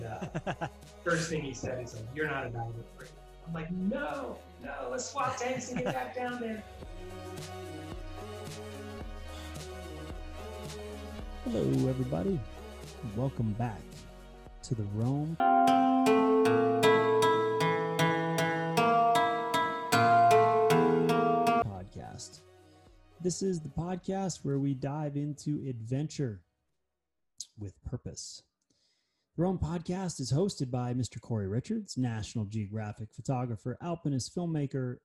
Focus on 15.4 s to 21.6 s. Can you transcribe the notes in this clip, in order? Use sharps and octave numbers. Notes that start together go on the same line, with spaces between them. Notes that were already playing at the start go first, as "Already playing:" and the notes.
Already playing: C4 F4 G4
C4
A3
A#2
A3 E4
E4
E3
E3
E3
A#3
E4
E4
A#2 F4
A3
E2
A#3
A#3